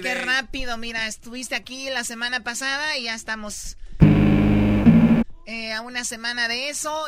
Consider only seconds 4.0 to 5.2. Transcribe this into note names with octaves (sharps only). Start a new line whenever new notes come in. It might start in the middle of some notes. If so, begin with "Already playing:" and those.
G#1 D#3 G#3 D4
E3 A3 A#3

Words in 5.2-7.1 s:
eh, a una semana de eso.